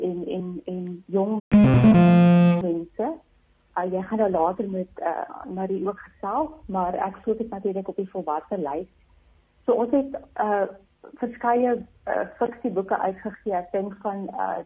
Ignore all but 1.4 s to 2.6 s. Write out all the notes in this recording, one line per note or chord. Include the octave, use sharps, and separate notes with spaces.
G#3
C3
B2
A3
F3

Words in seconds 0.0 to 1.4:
en en en jong